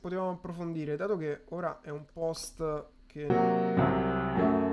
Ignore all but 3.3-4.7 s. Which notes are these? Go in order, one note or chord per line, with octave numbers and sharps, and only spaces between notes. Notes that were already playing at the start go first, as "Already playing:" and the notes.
Already playing: C3 F#3 A#3 F#4
C2 C3 F#3
F#2 F#3 A3